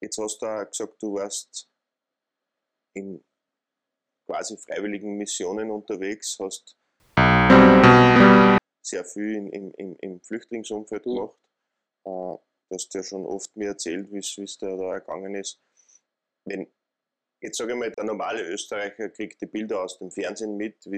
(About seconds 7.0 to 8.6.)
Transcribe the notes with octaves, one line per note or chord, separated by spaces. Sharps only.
B1
B2 G3 C4
B2
G3 B3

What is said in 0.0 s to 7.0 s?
Jetzt hast du auch gesagt, du warst in quasi freiwilligen Missionen unterwegs, hast